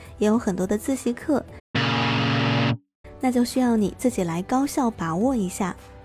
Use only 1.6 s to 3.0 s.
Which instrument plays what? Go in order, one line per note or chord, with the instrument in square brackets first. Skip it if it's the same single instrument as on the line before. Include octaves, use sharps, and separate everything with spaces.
[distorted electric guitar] A#2 C#3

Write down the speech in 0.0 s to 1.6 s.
也有很多的自习课，